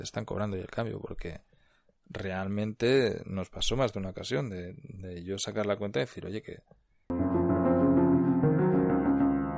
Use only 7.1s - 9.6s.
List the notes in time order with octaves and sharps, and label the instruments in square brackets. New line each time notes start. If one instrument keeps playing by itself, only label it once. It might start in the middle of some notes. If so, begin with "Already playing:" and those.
Already playing: [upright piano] F2 C4
F#1
F3
F#1
C#4
F3 C4
C#3
F3
C3
C3
D#3
F#3
C#2
C#2
C#2
C#2